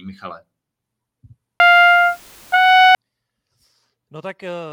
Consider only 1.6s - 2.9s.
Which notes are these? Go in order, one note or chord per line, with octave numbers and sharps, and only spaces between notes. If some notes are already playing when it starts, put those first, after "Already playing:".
Already playing: F5
F#5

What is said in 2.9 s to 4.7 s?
No tak eh,